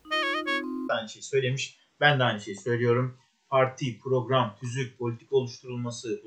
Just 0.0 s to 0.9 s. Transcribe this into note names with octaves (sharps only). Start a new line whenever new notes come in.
D#4
F4 D#5
C#5
D#4
D#5
C4 C#5
C4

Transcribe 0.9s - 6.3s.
da aynı şeyi söylemiş. Ben de aynı şeyi söylüyorum. Parti, program, tüzük, politik oluşturulması,